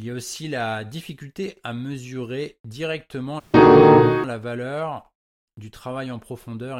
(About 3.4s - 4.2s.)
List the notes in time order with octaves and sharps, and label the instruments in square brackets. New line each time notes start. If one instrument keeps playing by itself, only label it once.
[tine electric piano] A#2 D3 [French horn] D#3 [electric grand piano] D#4 F#4 G#4